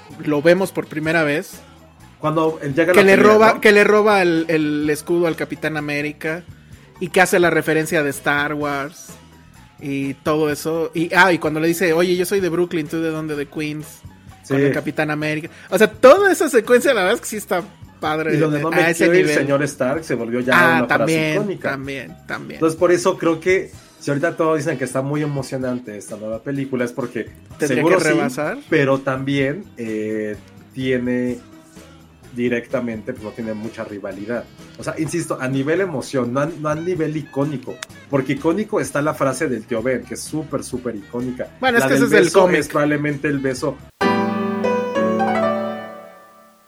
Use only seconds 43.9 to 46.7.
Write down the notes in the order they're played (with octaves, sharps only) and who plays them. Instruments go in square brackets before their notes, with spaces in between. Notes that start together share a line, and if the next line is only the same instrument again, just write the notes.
[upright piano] A2 G3 B3 G4
B4
A2 F#3 A3 C#5
G5
F#5
E5
D5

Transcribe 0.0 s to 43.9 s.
lo vemos por primera vez, Cuando llega que la le pelea, roba, ¿no? que le roba el, el escudo al Capitán América y que hace la referencia de Star Wars y todo eso. Y ah, y cuando le dice, "Oye, yo soy de Brooklyn, tú de dónde? De Queens." Sí. Con el Capitán América. O sea, toda esa secuencia la verdad es que sí está padre Y donde no me ese quiere el nivel. señor Stark se volvió ya ah, una frase también, icónica. también, también. Entonces, por eso creo que si ahorita todos dicen que está muy emocionante esta nueva película, es porque Tendría seguro que sí, rebasar. pero también eh, tiene directamente, pues no tiene mucha rivalidad. O sea, insisto, a nivel emoción, no a, no a nivel icónico. Porque icónico está la frase del tío Ben, que es súper, súper icónica. Bueno, es que ese es cómic. Es probablemente el beso